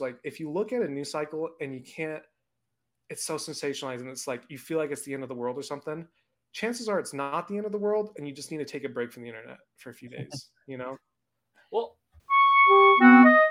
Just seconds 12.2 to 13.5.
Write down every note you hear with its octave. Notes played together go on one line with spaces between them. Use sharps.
C#6
G4
B3 C4 F#4
D#5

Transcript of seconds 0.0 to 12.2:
like, if you look at a news cycle and you can't, it's so sensationalized and it's like you feel like it's the end of the world or something chances are it's not the end of the world and you just need to take a break from the internet for a few days you know? Well